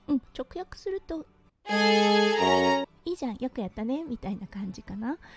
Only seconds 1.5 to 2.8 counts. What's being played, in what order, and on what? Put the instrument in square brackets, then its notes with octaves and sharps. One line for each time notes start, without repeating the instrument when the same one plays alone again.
[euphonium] G#3 [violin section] G#4 A4 G#5
[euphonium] F#2 [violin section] C#4 A#5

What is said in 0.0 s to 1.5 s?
うん、直訳すると